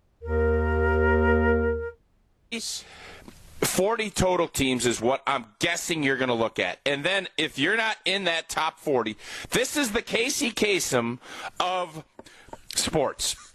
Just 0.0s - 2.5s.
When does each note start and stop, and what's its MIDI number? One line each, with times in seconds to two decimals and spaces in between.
0.23 1.89 39
0.23 1.89 70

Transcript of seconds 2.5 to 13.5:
teams. 40 total teams is what I'm guessing you're going to look at. And then if you're not in that top 40, this is the Casey Kasem of sports.